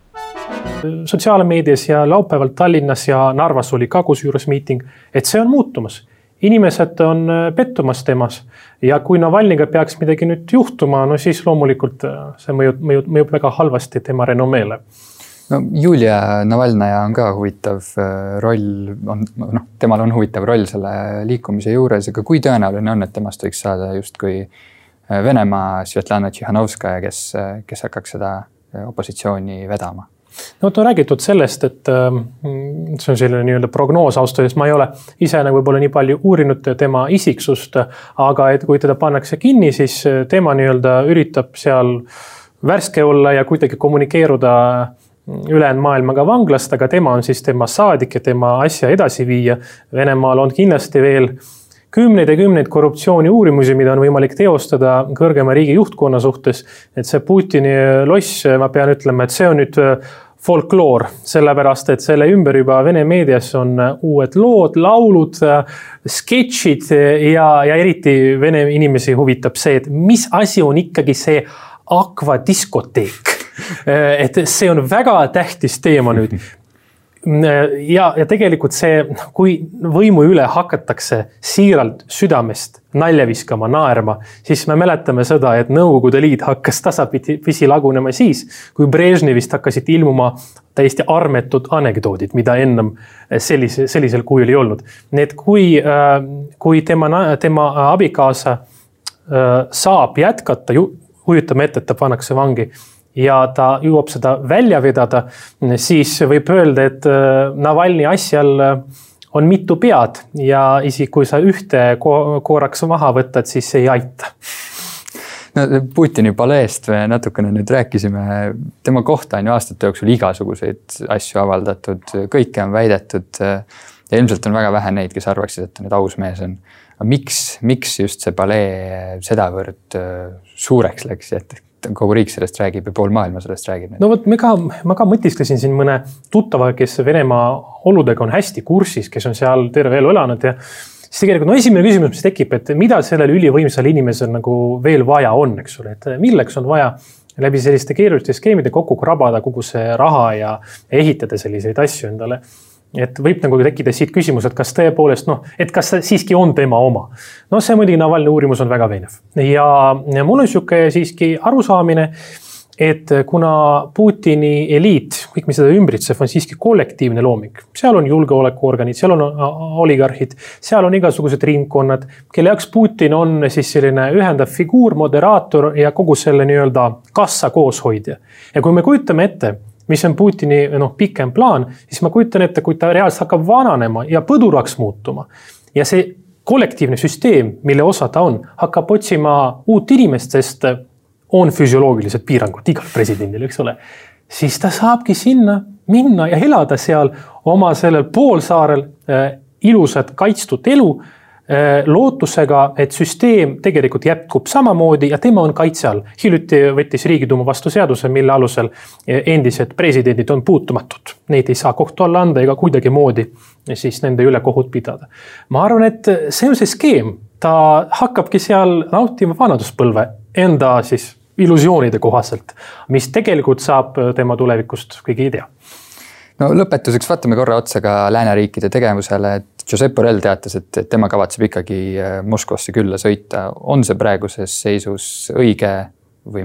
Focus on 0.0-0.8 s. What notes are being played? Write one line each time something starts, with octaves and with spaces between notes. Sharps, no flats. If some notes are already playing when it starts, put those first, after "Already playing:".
A4 F#5 A5
E4 F#4 G4 D#5 E5
G3 A3 B3 D#4 B4 C5
B1 B2 F3 D#5 B5 F#6